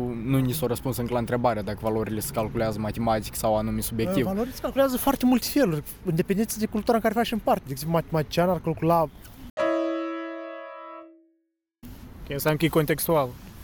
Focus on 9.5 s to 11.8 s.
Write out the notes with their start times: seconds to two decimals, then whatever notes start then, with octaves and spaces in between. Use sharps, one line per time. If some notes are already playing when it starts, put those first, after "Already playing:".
9.57 E4 C#5 D#5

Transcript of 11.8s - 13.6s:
Ok, înseamnă că e contextual.